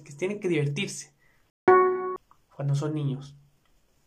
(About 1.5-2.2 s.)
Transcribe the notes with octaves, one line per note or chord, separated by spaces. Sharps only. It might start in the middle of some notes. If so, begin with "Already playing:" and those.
F#4